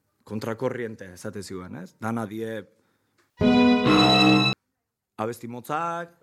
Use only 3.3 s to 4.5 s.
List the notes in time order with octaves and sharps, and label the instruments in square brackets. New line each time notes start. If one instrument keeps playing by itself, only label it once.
[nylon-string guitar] G#3 [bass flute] B3 [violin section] B4
[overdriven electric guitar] C2 [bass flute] D#4 [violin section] E6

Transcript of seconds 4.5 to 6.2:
abesti motzak,